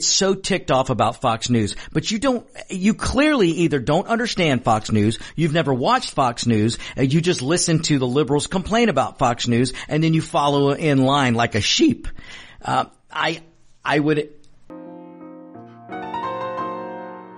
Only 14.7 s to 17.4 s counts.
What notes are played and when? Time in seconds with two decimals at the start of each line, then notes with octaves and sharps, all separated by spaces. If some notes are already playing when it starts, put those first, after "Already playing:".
Already playing: F3 C4 D#4
14.86 F3
15.20 C4 D#4
15.54 A#2
15.89 F#3 A#3 D#4 F#5
16.02 A5
16.14 A#5
16.23 A#2 C5 C6
16.41 C5 C6
16.57 F#3 A#3 D#4 C5 C6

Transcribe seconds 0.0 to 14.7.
so ticked off about Fox News, but you don't, you clearly either don't understand Fox News, you've never watched Fox News, you just listen to the liberals complain about Fox News, and then you follow in line like a sheep. Uh, I, I would